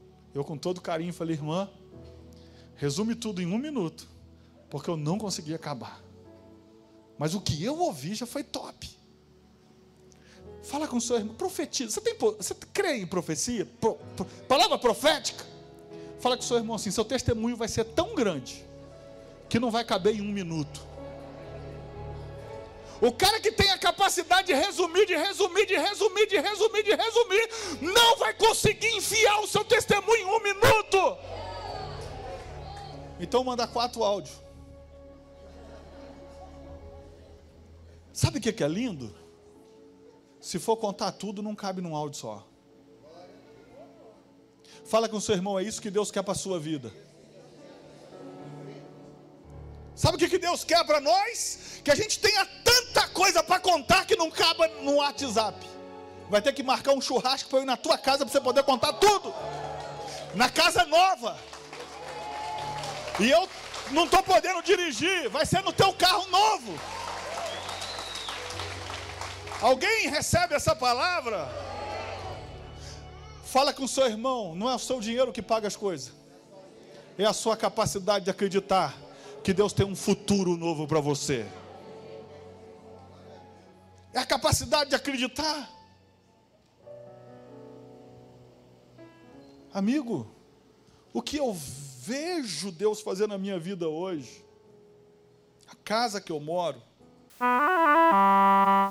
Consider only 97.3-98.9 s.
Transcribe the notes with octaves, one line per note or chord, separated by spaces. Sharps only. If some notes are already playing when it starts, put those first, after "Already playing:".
B3
D4
F#4
E4
D4
E4
G3
G3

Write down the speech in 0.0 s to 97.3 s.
eu com todo carinho falei, irmã, resume tudo em um minuto, porque eu não consegui acabar. Mas o que eu ouvi já foi top. Fala com seu irmão, profetiza. Você, tem, você crê em profecia? Pro, pro, palavra profética? Fala com seu irmão assim: seu testemunho vai ser tão grande que não vai caber em um minuto. O cara que tem a capacidade de resumir, de resumir, de resumir, de resumir, de resumir, não vai conseguir enfiar o seu testemunho em um minuto. Então manda quatro áudios. Sabe o que é lindo? Se for contar tudo, não cabe num áudio só. Fala com o seu irmão, é isso que Deus quer para a sua vida. Sabe o que Deus quer para nós? Que a gente tenha tanta coisa para contar que não cabe no WhatsApp. Vai ter que marcar um churrasco para ir na tua casa para você poder contar tudo. Na casa nova. E eu não estou podendo dirigir, vai ser no teu carro novo. Alguém recebe essa palavra? Fala com seu irmão, não é o seu dinheiro que paga as coisas, é a sua capacidade de acreditar que Deus tem um futuro novo para você. É a capacidade de acreditar. Amigo, o que eu vejo Deus fazer na minha vida hoje, a casa que eu moro,